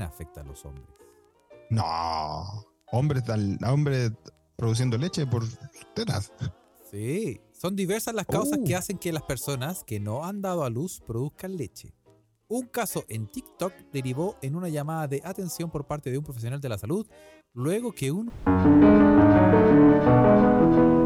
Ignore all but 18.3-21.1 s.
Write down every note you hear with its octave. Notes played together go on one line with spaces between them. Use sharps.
F#2
D3
G#3
D4
G#2
F#3
A3
D3
D4
B2
G#3
B3
E3
B3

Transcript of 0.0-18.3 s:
afecta a los hombres. No. Hombres, hombres produciendo leche por tetas. Sí, son diversas las causas que hacen que las personas que no han dado a luz produzcan leche. Un caso en TikTok derivó en una llamada de atención por parte de un profesional de la salud luego que un